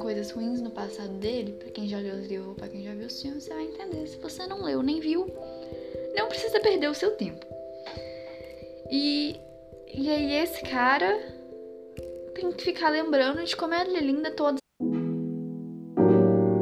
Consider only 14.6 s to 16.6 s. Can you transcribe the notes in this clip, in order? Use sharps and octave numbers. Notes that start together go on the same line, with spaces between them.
E3 G#3 B3
A2 F#3 A#3 D4 G4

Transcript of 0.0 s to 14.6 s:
coisas ruins no passado dele. Pra quem já leu os livros ou pra quem já viu os filmes, você vai entender. Se você não leu nem viu, não precisa perder o seu tempo. E, e aí esse cara tem que ficar lembrando de como ela é linda todas